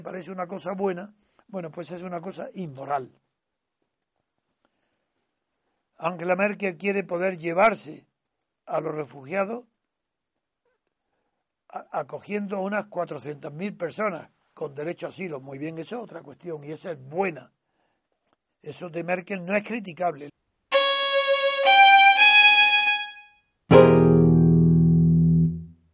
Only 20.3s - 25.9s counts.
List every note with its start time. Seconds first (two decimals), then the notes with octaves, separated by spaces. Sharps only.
20.72 C#5
21.65 G5
22.18 G#5
23.71 E2 B2 G4 G#4 A#4 C5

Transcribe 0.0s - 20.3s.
parece una cosa buena, bueno, pues es una cosa inmoral. Angela Merkel quiere poder llevarse a los refugiados acogiendo a unas 400.000 personas con derecho a asilo. Muy bien, eso es otra cuestión y esa es buena. Eso de Merkel no es criticable.